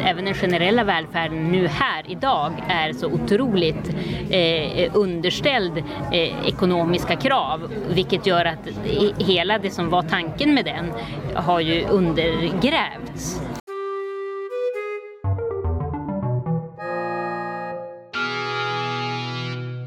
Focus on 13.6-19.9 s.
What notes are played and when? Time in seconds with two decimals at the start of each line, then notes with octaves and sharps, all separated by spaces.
13.67 G4
14.50 B4
14.74 G#4
15.24 G2
15.38 A#4
15.51 G4
15.64 E2
15.80 D3
15.93 D4
16.08 G3
16.23 B2
16.46 E3
16.78 A#2 F3 D#5 G#5
18.15 B2 E3 G#4 F6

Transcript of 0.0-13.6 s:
att även den generella välfärden nu här idag är så otroligt eh, underställd eh, ekonomiska krav vilket gör att hela det som var tanken med den har ju undergrävts.